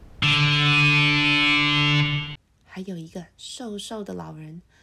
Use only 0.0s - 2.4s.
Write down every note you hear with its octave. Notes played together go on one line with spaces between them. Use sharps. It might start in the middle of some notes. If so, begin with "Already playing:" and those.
D3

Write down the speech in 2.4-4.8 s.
还有一个瘦瘦的老人